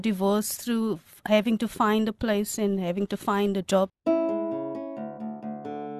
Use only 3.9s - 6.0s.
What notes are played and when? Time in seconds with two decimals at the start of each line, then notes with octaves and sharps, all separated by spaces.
4.06 C#4 E4
4.29 G#3
4.51 C#3
4.75 C#4
4.97 D2
5.20 D2
5.43 D2
5.65 D3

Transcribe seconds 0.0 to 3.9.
divorce, through having to find a place and having to find a job